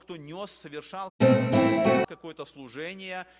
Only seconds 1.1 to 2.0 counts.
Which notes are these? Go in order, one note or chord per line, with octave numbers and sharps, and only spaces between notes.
B2 A3 C4
E3 A3 C4 E4
B2 A3 C4 F#4